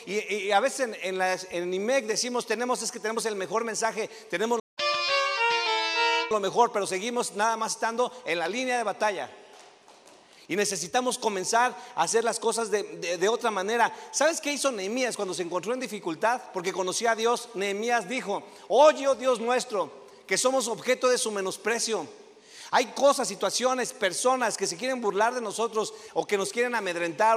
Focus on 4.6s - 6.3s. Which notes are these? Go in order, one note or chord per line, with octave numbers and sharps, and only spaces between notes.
F4 D5
F4
G4 C#5
A#4
F4
E4 A4
A#4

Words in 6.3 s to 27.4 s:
lo mejor, pero seguimos nada más estando en la línea de batalla. Y necesitamos comenzar a hacer las cosas de, otra manera. ¿Sabes qué hizo Nehemías cuando se encontró en dificultad? Porque conocía a Dios. Nehemías dijo, oye, oh Dios nuestro, que somos objeto de su menosprecio. Hay cosas, situaciones, personas que se quieren burlar de nosotros o que nos quieren amedrentar